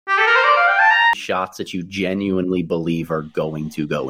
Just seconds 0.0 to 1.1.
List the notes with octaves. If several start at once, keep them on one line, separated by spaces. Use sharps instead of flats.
G4
A4
A#4
C5
D5
F5
G5
A5
A#5